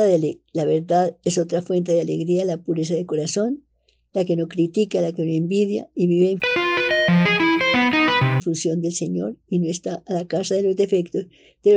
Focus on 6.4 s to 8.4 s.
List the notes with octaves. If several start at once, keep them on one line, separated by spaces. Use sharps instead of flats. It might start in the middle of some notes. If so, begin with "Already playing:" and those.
B4
F4
B4
D#5
F3
G#4
E4
C5
B3
D#4
B4
C3